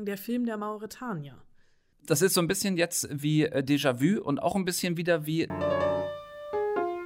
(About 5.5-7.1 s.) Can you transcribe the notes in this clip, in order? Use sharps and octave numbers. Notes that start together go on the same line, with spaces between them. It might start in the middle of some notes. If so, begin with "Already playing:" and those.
Already playing: F#2 D3 F3
D5
C#5
D5
G#4
F4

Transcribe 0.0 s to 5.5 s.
Der Film der Mauretanier. Das ist so ein bisschen jetzt wie äh, Déjà-vu und auch ein bisschen wieder wie